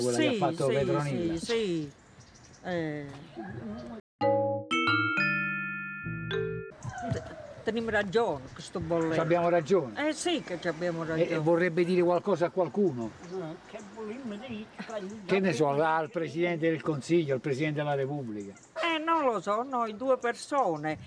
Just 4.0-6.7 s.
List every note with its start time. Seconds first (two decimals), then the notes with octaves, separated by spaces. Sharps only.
4.21 A2 G#3 D4 D#4 B4 C#5 G#5
4.71 B3 E4 A#4 E6 C#7 E7 G7
4.87 A2 D4 D#4 F6
5.17 D3 G3 A6 D#7
6.03 B1 A#2 E3
6.31 G4 A4